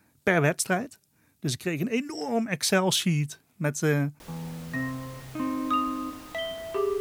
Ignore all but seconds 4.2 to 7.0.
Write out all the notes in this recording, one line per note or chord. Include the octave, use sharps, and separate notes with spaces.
E2
C3 C4 A#6
C4 D#4
D#6 F7
E5 B6 G7
G4 G#4 D6